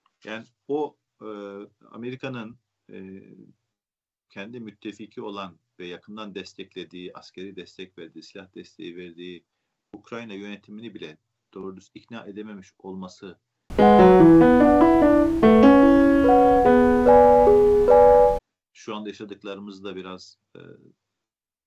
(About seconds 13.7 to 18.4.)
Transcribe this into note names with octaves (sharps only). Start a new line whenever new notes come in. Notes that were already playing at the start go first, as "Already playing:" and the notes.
G#3 B4 F#5
F#3
E3 E4
B3
D4 B4 F#5
E4
D4 E4
A3 B4 F#5
C#4
E4
B4 F#5
B3 G#4
B4 D5 G#5
G#4
B4 D5 G#5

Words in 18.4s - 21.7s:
şu anda yaşadıklarımızda biraz e,